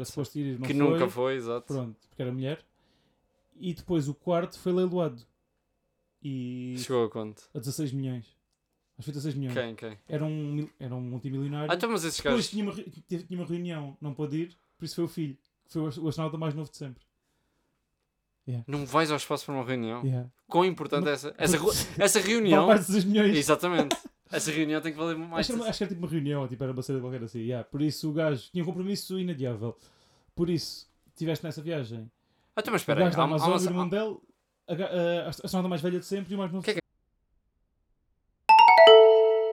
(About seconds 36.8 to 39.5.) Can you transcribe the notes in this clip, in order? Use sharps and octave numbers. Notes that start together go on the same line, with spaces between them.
A5
A#5
F#5
E5
A4